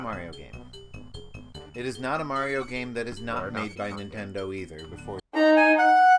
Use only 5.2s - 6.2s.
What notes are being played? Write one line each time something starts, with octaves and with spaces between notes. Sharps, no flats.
D#4 A#5
G#5
F#5